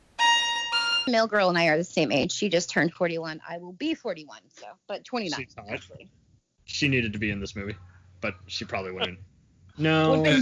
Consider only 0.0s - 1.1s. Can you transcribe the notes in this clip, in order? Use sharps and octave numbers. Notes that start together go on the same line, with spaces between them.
A#5
F6